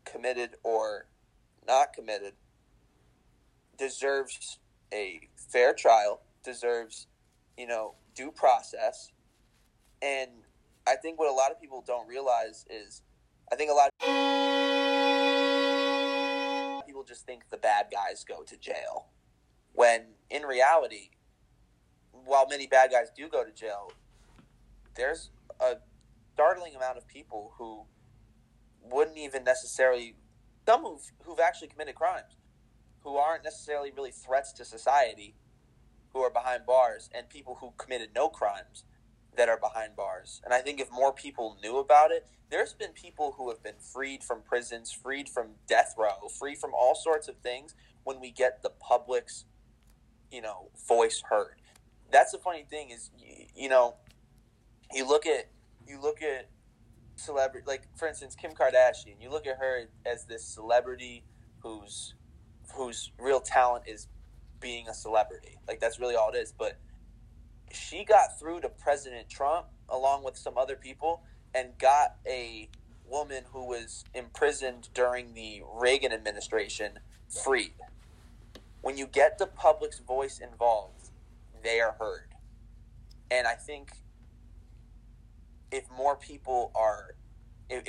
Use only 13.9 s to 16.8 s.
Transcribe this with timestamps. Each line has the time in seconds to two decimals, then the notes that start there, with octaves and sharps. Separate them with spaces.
14.00 C#4 B4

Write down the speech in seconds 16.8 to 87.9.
of people just think the bad guys go to jail. When in reality, while many bad guys do go to jail, there's a startling amount of people who wouldn't even necessarily some who've, who've actually committed crimes who aren't necessarily really threats to society who are behind bars and people who committed no crimes that are behind bars. And i think if more people knew about it there's been people who have been freed from prisons freed from death row free from all sorts of things when we get the public's you know voice heard. That's the funny thing is you, know you look at you look at celebrity like for instance Kim Kardashian you look at her as this celebrity whose whose real talent is being a celebrity. Like that's really all it is. But she got through to President Trump along with some other people and got a woman who was imprisoned during the Reagan administration freed. When you get the public's voice involved they are heard. And I think if more people are, if,